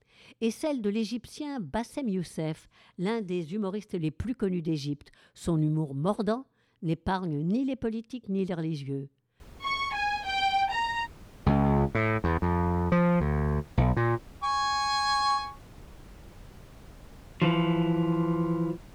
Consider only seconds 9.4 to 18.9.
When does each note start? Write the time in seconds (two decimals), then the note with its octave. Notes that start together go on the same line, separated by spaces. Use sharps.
9.64 C#6
9.94 G#5
10.24 G5
10.72 A#5
11.46 C#2
11.95 A2
12.24 E2
12.42 F2
12.92 F3
13.20 D2
13.77 B1
13.97 A#2
14.43 G#5 C#6
17.42 E3 F3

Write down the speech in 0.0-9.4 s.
et celle de l'Égyptien Bassem Youssef, l'un des humoristes les plus connus d'Égypte. Son humour mordant n'épargne ni les politiques ni les religieux.